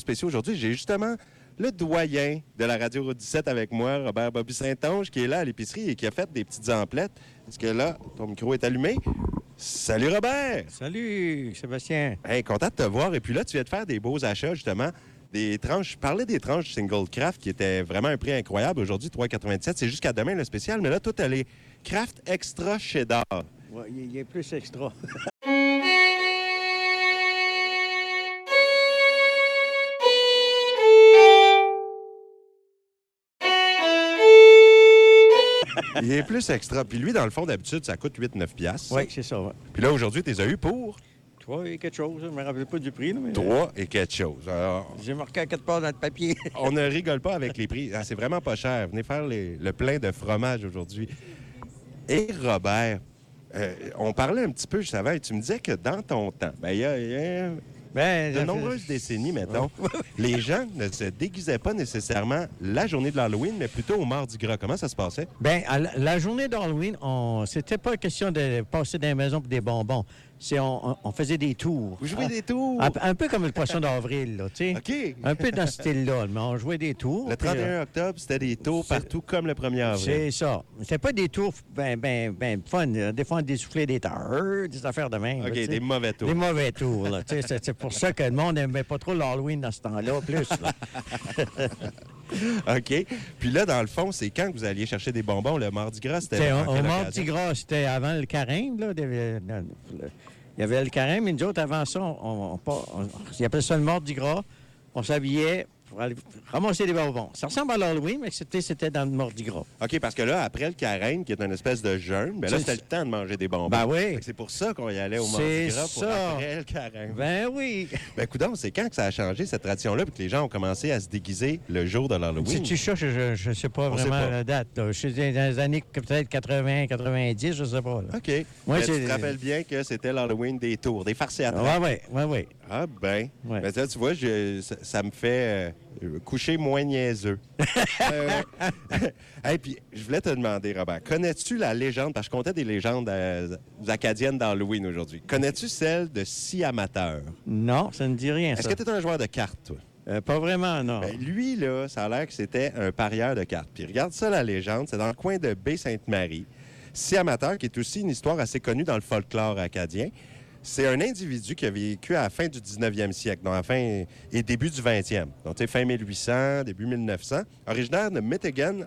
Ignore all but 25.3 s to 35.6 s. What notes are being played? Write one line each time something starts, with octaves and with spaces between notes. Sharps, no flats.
C#4
F#4
F#4
C#5
B4
A4
G4
F#4
E4
A4
B4